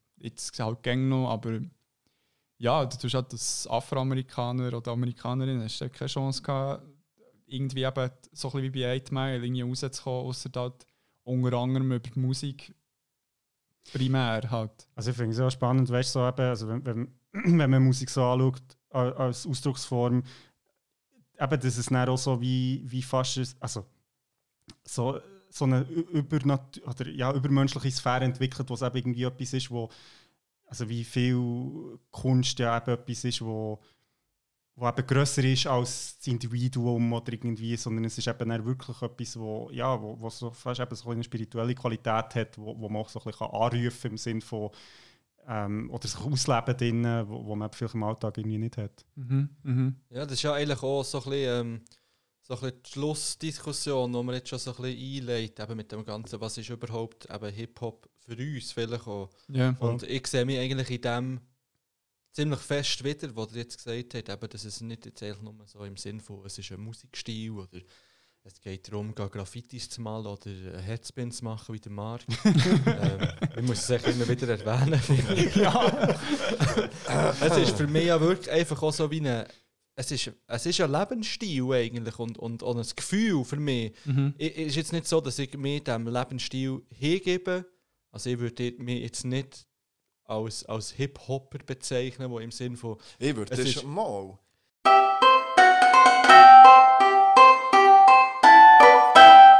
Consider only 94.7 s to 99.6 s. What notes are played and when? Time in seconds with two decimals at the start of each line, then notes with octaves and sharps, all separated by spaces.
94.85 G4 E5
95.22 C5
95.57 F#4 F#5
95.82 F#5
95.93 C5
96.06 F#5
96.24 F#5
96.29 F#4 E5 G5
96.64 C5
97.00 G4
97.37 C5
97.73 G4
98.08 C5
98.43 E4 F#5 A5
98.80 B4 D5
99.15 E4 E5 G5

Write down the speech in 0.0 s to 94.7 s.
jetzt halt gäng noch, aber ja, du hast halt als Afroamerikaner oder Amerikanerin hast du keine Chance gehabt, irgendwie eben so ein bisschen wie bei 8 Mile irgendwie rauszukommen, außer halt unter anderem über die Musik primär halt. Also ich finde es auch spannend, weißt so eben, also wenn, wenn, wenn man Musik so anschaut als Ausdrucksform, eben, dass es dann auch so wie, wie fast, also so, so eine oder, ja, übermenschliche Sphäre entwickelt, wo es eben irgendwie etwas ist, wo, also wie viel Kunst ja eben etwas ist, wo, wo eben grösser ist als das Individuum oder irgendwie, sondern es ist eben wirklich etwas, wo, ja, wo, wo so fast eben so eine spirituelle Qualität hat, wo, wo man auch so ein bisschen anrufen kann im Sinn von ähm, oder sich ausleben drin, wo, wo man vielleicht im Alltag irgendwie nicht hat. Mhm, mhm. Ja, das ist ja eigentlich auch so ein bisschen, ähm, so ein bisschen die Schlussdiskussion, die man jetzt schon so ein bisschen einleitet, eben mit dem Ganzen, was ist überhaupt eben Hip-Hop für uns vielleicht auch. Ja. Und ich sehe mich eigentlich in dem ziemlich fest wieder, was ihr jetzt gesagt habt, eben, dass es nicht jetzt nur so im Sinn von, es ist ein Musikstil oder es geht darum, Graffitis zu malen oder einen Headspin zu machen wie der Marc. ähm, ich muss es immer wieder erwähnen. ich. es ist für mich ja wirklich einfach auch so wie eine. Es ist, es ist ein Lebensstil eigentlich und, und, und ein Gefühl für mich. Es ist jetzt nicht so, dass ich mir diesem Lebensstil hingebe. Also ich würde mich jetzt nicht als, als Hip-Hopper bezeichnen, wo im Sinn von Ich würde Es das ist- schon mal.